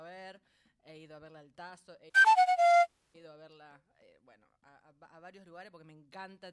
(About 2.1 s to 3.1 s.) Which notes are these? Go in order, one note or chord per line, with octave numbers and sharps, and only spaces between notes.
G6
A5
F#5
F#5
F5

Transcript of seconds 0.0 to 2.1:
a ver, he ido a verla al Tazo, he